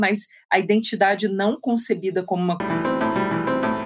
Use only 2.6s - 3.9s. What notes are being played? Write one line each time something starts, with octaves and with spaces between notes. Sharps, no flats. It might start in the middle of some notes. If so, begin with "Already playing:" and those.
Already playing: A2 G3
E3
C4
A2
G3
E3
C4
A2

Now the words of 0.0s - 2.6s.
mas a identidade não concebida como uma